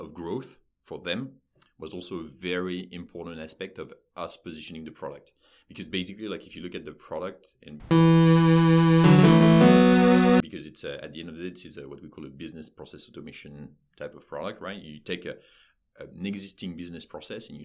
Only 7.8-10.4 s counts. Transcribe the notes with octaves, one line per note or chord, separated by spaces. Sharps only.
E3
D3 F#3
F#3
E3 A3
E3 A3
F#3 B3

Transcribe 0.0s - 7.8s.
of growth for them was also a very important aspect of us positioning the product because basically like if you look at the product and